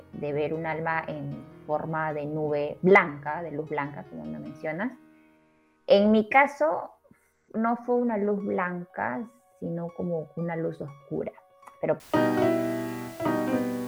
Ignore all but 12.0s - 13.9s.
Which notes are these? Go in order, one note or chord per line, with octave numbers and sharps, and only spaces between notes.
B2 G3 D#4
F#4
E4
E4
B2 G3 D#4
C4
B3